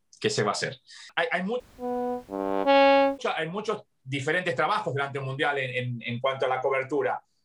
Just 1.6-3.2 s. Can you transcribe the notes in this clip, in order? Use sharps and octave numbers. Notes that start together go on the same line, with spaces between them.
B3
G2
C#4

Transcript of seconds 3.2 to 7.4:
hay muchos diferentes trabajos durante el Mundial en, cuanto a la cobertura.